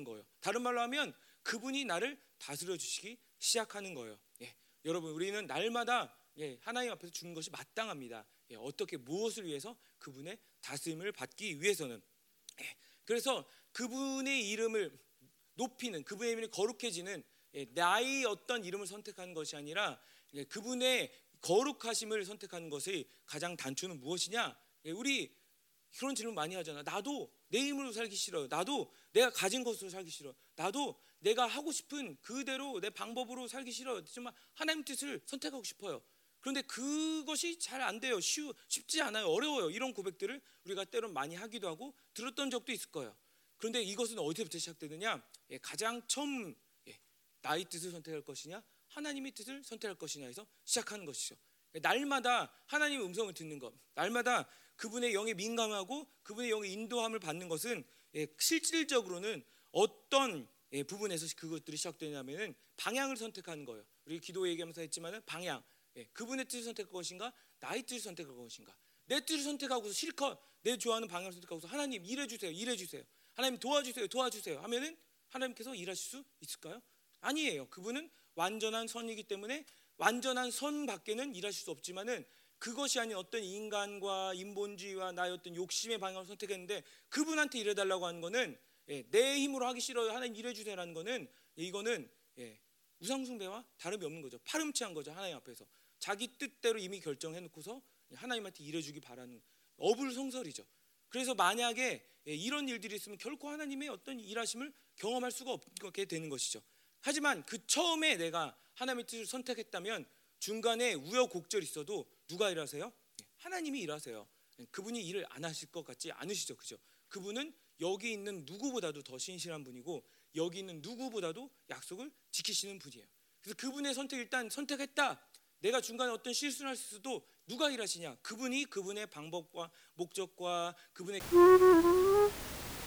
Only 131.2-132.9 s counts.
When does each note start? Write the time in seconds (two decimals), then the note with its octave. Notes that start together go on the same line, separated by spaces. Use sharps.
131.32 F4
131.46 F#4
131.60 F#4
131.73 E4
131.83 F4
131.93 F#4
132.04 G4
132.14 G#4